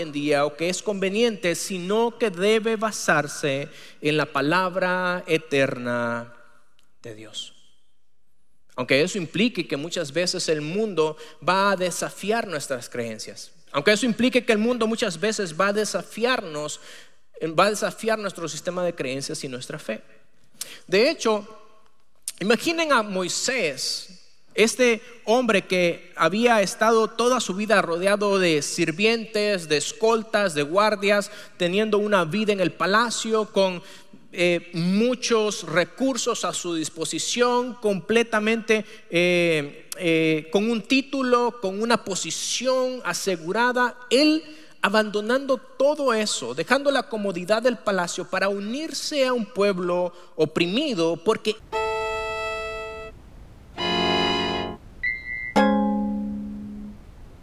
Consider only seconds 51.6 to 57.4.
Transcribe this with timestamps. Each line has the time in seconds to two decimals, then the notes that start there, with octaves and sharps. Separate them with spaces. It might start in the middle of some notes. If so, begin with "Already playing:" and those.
51.73 A4 E5
53.78 F#2 F3 A3 F4 G#4 B5
55.03 B6 C7
55.56 G#3 C#4 C5 G#5